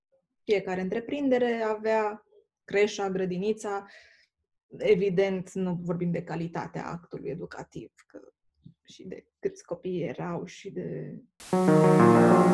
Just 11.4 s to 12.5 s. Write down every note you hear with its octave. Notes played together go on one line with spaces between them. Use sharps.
F#3
D#3
F#3
A#2
A#1
F#3